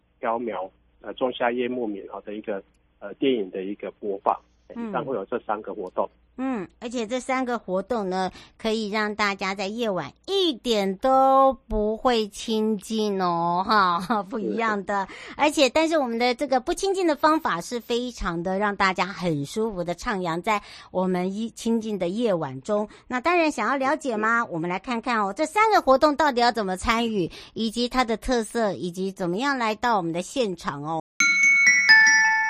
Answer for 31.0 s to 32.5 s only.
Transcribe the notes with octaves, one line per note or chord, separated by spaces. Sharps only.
F6 C#7
C#7
F6
B6
A5 A6
B6
A5